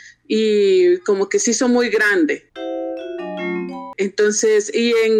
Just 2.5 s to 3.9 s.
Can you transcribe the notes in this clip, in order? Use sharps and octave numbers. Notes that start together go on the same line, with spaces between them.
E4 G4 C5 E5 F#5
F4 F#4 E5
F#3 D4 D#5 G#5
F#3 A3 C#4 F4
C4
C#5 G5 B5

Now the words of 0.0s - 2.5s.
Y como que se hizo muy grande.